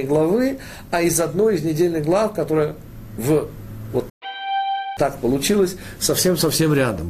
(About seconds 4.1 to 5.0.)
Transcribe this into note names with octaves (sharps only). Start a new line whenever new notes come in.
G5